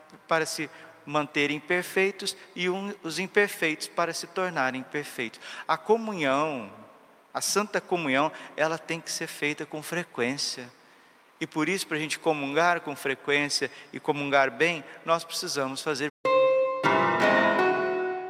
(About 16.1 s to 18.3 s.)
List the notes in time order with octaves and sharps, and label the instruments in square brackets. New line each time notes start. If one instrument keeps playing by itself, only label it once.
[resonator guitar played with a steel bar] C5
F#2 A#2 E3 G3
E2 E3 G#3 C4 D#5
F#4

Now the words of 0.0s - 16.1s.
para se manterem perfeitos e os imperfeitos para se tornarem perfeitos. A comunhão, a santa comunhão, ela tem que ser feita com frequência. E por isso, para a gente comungar com frequência e comungar bem, nós precisamos fazer